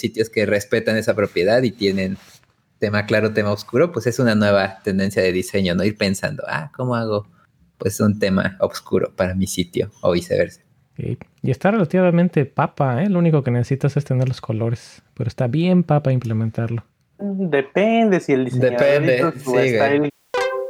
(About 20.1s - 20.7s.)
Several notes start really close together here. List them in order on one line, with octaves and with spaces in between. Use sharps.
B4 G4 C5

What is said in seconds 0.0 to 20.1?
sitios que respetan esa propiedad y tienen tema claro, tema oscuro, pues es una nueva tendencia de diseño, ¿no? Ir pensando, ah, ¿cómo hago? Pues un tema oscuro para mi sitio o viceversa. Y está relativamente papa, ¿eh? Lo único que necesitas es tener los colores. Pero está bien papa implementarlo. Depende si el diseñador Depende, hizo su sí, güey. style